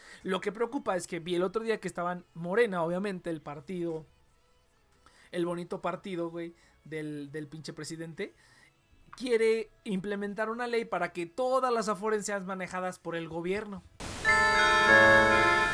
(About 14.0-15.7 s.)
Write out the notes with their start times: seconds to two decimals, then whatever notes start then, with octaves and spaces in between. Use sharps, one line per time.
14.25 G#3 A4 A6 C7
14.55 F4 F#6 G#6
14.88 A2 C#5
15.30 F4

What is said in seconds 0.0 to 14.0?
Lo que preocupa es que vi el otro día que estaban Morena, obviamente, el partido, el bonito partido, güey, del, del pinche presidente, quiere implementar una ley para que todas las afores sean manejadas por el gobierno